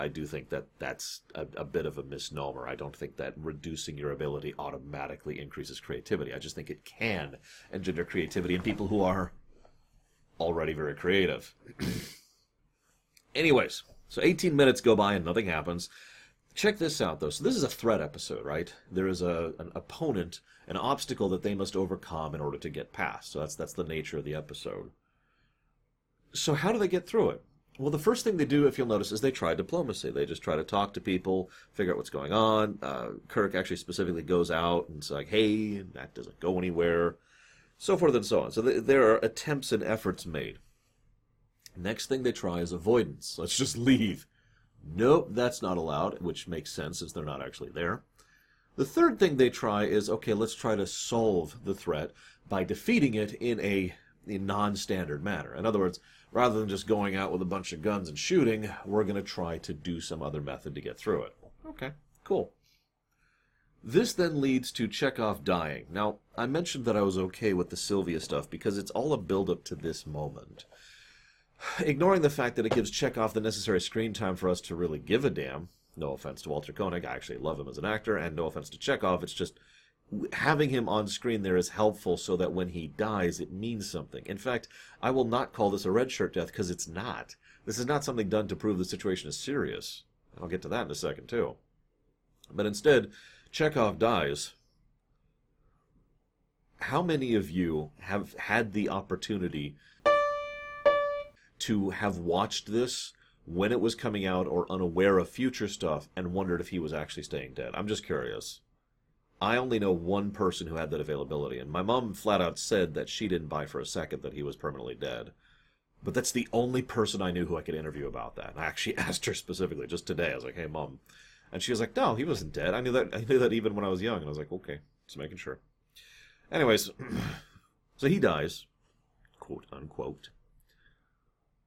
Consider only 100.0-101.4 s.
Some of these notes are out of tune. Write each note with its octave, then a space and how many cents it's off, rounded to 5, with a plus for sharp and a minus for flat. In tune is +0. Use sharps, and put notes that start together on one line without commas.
D5 -15
D5 -30